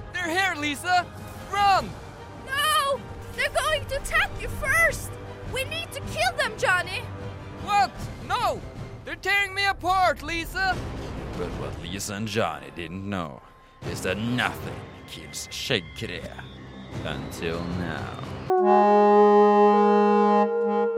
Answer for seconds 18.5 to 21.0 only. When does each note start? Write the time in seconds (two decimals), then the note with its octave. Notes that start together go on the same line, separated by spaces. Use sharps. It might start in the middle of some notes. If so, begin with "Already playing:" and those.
Already playing: F#4
18.60 G#3
18.83 G#4
19.73 A#4
20.63 G#3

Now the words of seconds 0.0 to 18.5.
They're here, Lisa! Run! No! They're going to attack you first! We need to kill them, Johnny! What? No! They're tearing me apart, Lisa! But what Lisa and Johnny didn't know is that nothing kills Skjeggkre until now.